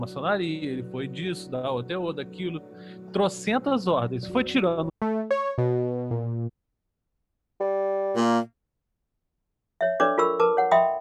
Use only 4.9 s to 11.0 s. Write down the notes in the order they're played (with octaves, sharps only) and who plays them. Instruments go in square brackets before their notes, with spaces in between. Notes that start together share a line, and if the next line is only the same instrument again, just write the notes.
[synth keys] A3
C#5
B2
A#2
[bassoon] G3
[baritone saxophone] A#2 [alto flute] A#3
[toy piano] C#5 E5
D4 A4 B4 C#5 D5 D6
F4 A4 A#4 B5 C#6 E6
A#4 B4 A5 D6
C#5 F#5
D#5 E5 G5 B5 C6 D#6